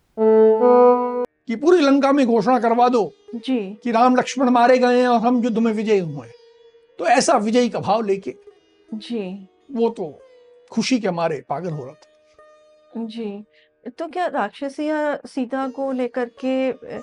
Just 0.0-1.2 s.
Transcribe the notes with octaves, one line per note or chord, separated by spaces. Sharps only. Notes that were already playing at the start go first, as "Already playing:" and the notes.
A3
B3